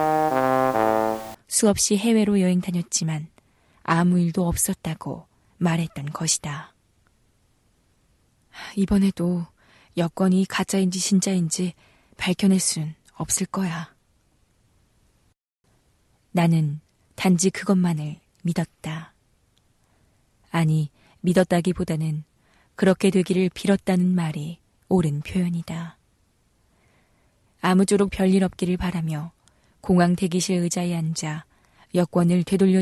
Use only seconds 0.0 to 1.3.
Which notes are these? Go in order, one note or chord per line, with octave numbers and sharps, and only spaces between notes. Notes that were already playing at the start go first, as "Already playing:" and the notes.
Already playing: D#3
C3
A2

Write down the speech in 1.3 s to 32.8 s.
수없이 해외로 여행 다녔지만 아무 일도 없었다고 말했던 것이다. 이번에도 여권이 가짜인지 진짜인지 밝혀낼 순 없을 거야. 나는 단지 그것만을 믿었다. 아니, 믿었다기보다는 그렇게 되기를 빌었다는 말이 옳은 표현이다. 아무쪼록 별일 없기를 바라며 공항 대기실 의자에 앉아 여권을 되돌려